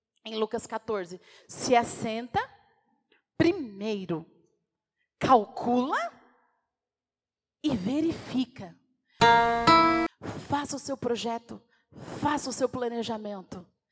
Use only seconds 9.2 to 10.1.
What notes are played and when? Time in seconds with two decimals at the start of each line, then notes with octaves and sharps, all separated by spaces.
9.21 A#3
9.67 E4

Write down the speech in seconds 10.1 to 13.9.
Faça o seu projeto, faça o seu planejamento.